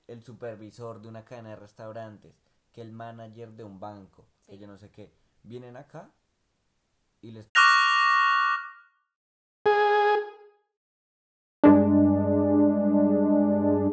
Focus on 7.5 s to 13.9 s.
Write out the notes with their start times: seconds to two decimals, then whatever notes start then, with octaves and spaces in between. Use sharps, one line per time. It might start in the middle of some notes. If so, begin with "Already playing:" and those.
7.55 C#6 D6 F6 F#6 A#6 F7
9.66 G#4
11.64 G2 G#3 D4